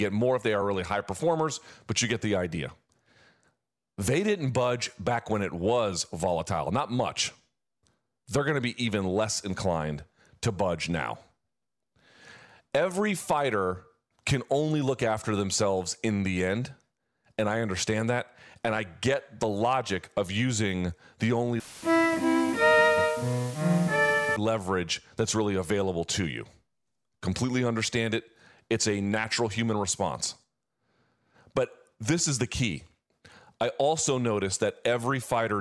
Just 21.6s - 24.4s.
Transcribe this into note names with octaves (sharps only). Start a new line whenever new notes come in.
E4 E5
C4 E4
A#4 D#5
B2
D#3 F3
A4 D5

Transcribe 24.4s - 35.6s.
leverage that's really available to you completely understand it. It's a natural human response. But this is the key. I also noticed that every fighter